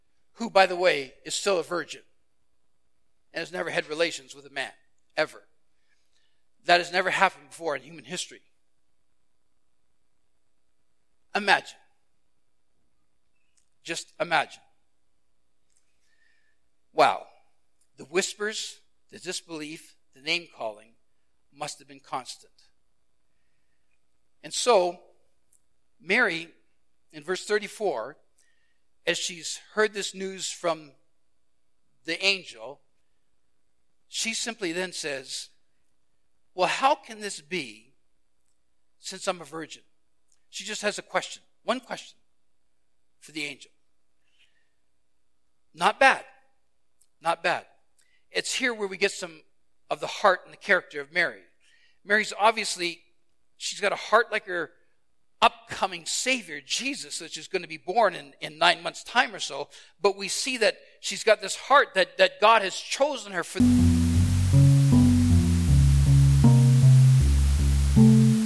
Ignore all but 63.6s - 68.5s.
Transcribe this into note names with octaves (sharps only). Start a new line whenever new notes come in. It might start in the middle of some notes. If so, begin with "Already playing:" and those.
Already playing: F#1 B3
F2
F#1
C#3
F#1 B3
F2
C#2
C#2
C3 A#3
C3
C#2
C#2
C3 A3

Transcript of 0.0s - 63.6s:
who, by the way, is still a virgin and has never had relations with a man, ever. That has never happened before in human history. Imagine. Just imagine. Wow. The whispers, the disbelief, the name calling must have been constant. And so, Mary, in verse 34, as she's heard this news from the angel, she simply then says, Well, how can this be since I'm a virgin? She just has a question, one question for the angel. Not bad. Not bad. It's here where we get some of the heart and the character of Mary. Mary's obviously, she's got a heart like her upcoming Savior, Jesus, which is going to be born in, in nine months' time or so. But we see that she's got this heart that, that God has chosen her for